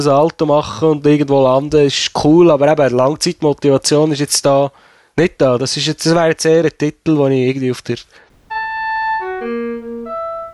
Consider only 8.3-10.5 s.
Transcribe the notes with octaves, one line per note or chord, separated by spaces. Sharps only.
A5
F#4
A#3
A#3
E5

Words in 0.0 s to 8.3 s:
Salto machen und irgendwo landen, ist cool. Aber eben, Langzeitmotivation ist jetzt da nicht da. Das, ist jetzt, das wäre jetzt eher ein Titel, den ich irgendwie auf der